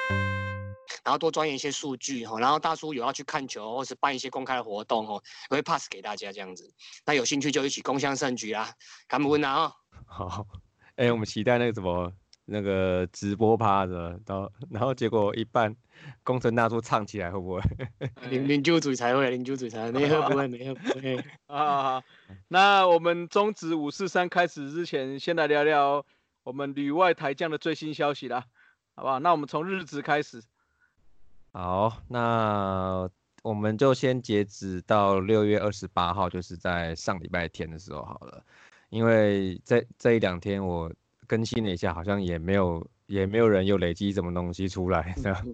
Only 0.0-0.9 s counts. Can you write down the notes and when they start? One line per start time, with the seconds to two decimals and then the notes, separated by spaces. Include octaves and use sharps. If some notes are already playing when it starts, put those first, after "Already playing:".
Already playing: C5
0.10 G2